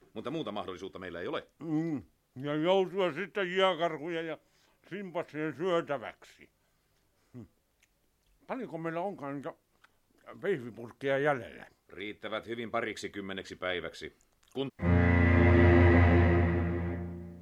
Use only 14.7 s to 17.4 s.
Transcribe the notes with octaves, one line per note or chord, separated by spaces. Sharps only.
F2 A#2